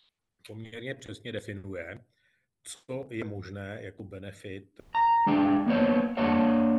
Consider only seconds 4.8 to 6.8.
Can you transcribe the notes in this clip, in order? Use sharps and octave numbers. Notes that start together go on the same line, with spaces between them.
A#5
G#3 D4 G5
A#3 B3 C5 C#5
A#3 D4 C#5 F#5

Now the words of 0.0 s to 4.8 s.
poměrně přesně definuje, co je možné jako benefit